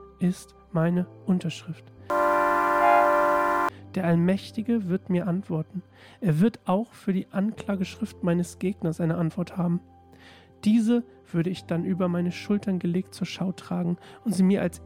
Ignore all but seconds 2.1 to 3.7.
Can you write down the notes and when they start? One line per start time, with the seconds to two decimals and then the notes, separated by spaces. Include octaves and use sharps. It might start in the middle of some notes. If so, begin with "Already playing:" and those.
Already playing: G3 D4 F4
2.80 F5 G#5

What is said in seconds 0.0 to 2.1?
ist meine Unterschrift.